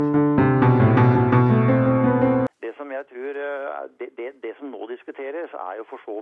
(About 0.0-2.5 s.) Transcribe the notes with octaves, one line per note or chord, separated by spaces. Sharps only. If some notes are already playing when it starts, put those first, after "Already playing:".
Already playing: D3
D3
C3
B2
A2
B2
B2
B2
A3
C4
C4
B3
C4